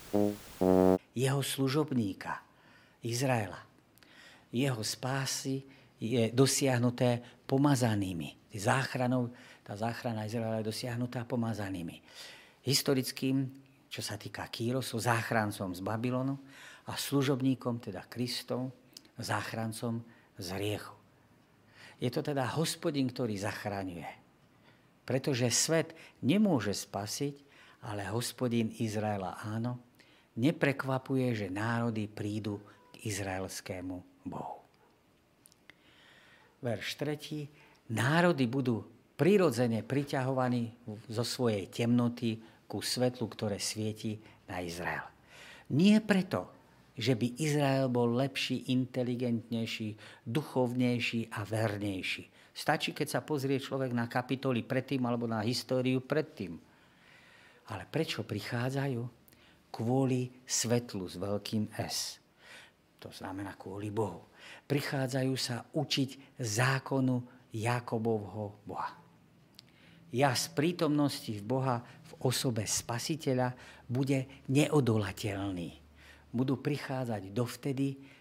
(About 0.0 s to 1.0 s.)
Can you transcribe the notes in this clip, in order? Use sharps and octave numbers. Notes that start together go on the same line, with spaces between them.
G#2
F#2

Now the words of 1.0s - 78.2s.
jeho služobníka, Izraela. Jeho spásy je dosiahnuté pomazanými. Záchranou, tá záchrana Izraela je dosiahnutá pomazanými. Historickým, čo sa týka Kýrosu, záchrancom z Babylonu a služobníkom, teda Kristom, záchrancom z riechu. Je to teda hospodin, ktorý zachraňuje. Pretože svet nemôže spasiť, ale hospodin Izraela áno, neprekvapuje, že národy prídu k izraelskému Bohu. Verš 3. Národy budú prirodzene priťahovaní zo svojej temnoty ku svetlu, ktoré svieti na Izrael. Nie preto, že by Izrael bol lepší, inteligentnejší, duchovnejší a vernejší. Stačí, keď sa pozrie človek na kapitoly predtým alebo na históriu predtým. Ale prečo prichádzajú? Kvôli svetlu s veľkým S. To znamená kvôli Bohu. Prichádzajú sa učiť zákonu Jakobovho Boha. Ja z prítomnosti v Boha v osobe spasiteľa bude neodolateľný budú prichádzať dovtedy,